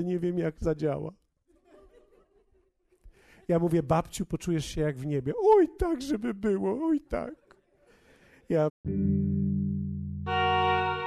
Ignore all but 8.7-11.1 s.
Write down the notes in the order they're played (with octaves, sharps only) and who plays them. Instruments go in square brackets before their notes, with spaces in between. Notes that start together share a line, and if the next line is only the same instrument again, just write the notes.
[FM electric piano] F2 D3 G3
[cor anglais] F#4 [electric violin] A#4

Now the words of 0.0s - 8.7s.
nie wiem, jak zadziała. Ja mówię, babciu, poczujesz się jak w niebie. Oj, tak, żeby było, oj, tak. Ja